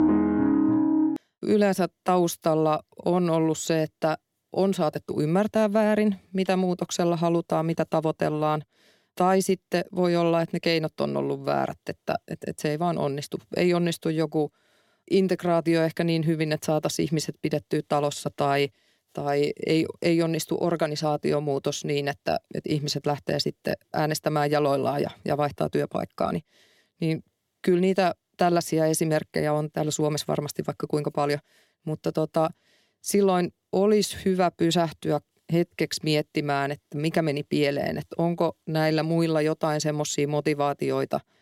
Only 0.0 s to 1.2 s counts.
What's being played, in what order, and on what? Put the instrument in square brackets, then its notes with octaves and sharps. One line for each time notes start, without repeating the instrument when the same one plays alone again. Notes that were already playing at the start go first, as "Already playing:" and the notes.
Already playing: [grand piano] E2 [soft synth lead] D#4
[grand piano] G#3
C#3
C#3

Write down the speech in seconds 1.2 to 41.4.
Yleensä taustalla on ollut se, että on saatettu ymmärtää väärin, mitä muutoksella halutaan, mitä tavoitellaan. Tai sitten voi olla, että ne keinot on ollut väärät, että, että, että se ei vaan onnistu. Ei onnistu joku integraatio ehkä niin hyvin, että saataisiin ihmiset pidettyä talossa tai– tai ei, ei onnistu organisaatiomuutos niin, että, että ihmiset lähtee sitten äänestämään jaloillaan ja, ja vaihtaa työpaikkaa, niin, niin kyllä niitä tällaisia esimerkkejä on täällä Suomessa varmasti vaikka kuinka paljon, mutta tota, silloin olisi hyvä pysähtyä hetkeksi miettimään, että mikä meni pieleen, että onko näillä muilla jotain semmoisia motivaatioita